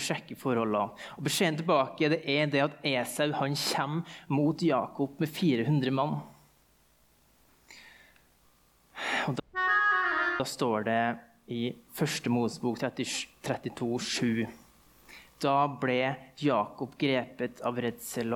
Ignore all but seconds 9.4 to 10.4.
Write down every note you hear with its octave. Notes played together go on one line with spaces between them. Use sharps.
F#4
G#4
G#4
F#4
F4
D#4
F4